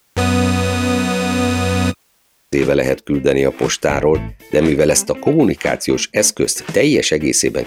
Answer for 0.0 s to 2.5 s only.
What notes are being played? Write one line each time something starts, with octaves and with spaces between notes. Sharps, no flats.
F#2 B3 D#6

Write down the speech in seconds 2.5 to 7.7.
éve lehet küldeni a postáról, de mivel ezt a kommunikációs eszközt teljes egészében